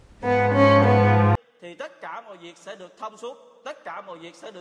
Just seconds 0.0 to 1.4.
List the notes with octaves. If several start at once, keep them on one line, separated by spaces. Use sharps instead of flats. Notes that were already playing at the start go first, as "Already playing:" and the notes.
G#2 F3 B3
C#4
B3